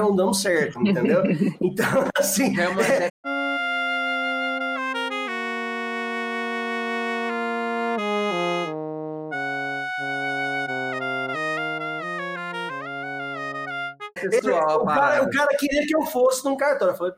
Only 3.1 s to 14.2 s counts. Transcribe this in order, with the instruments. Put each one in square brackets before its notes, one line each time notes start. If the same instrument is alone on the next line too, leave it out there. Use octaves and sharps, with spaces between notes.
[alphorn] C#4 [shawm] F5
[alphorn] C4
[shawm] F5
C5
A#4
G#4
[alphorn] A#3 [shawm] F#4
[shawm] F4
[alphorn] G#3 [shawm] G#4
[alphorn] F3
D#3
[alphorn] C#3 [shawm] F#5
[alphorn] C#3
[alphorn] C3 [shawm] F#5
[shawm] D#5
F5
F5
[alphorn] D#3 [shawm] D#5
[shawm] F5
F5
[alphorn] F3 [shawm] D#5
[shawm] C#5
F4
A#4
[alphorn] C#3 [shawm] C5
[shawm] D#5
F5
F#5
F5
D#5
D#5
F#5
F5
G#4